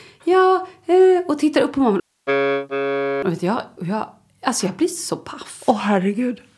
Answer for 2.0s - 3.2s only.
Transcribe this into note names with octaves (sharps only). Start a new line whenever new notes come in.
C#3
C#3